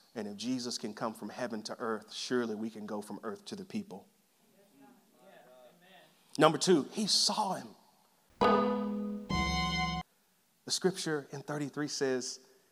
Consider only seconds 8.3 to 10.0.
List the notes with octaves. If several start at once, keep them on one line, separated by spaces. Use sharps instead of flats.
G#3 B3 G#4 B4
C#2 E3 F#3 F#5 C6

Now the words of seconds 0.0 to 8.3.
And if Jesus can come from heaven to earth, surely we can go from earth to the people. Number two, he saw him.